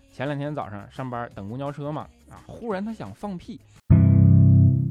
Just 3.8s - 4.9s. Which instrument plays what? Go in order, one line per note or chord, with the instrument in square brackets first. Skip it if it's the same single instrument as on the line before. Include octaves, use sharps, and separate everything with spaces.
[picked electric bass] G2 C3 E3